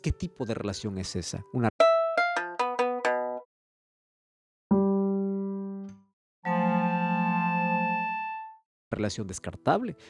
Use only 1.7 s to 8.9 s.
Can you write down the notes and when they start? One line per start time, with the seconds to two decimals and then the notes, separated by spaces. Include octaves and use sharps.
1.80 E5
2.17 F5
2.36 F3
2.59 B3
2.79 B3
3.05 B2
4.71 G3
6.45 F3 F#3 A3 G#5 A5